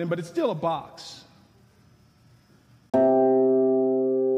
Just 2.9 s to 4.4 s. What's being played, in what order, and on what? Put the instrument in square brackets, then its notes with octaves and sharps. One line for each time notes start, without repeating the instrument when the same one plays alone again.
[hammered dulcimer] C3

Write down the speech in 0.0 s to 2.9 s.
then. But it's still a box.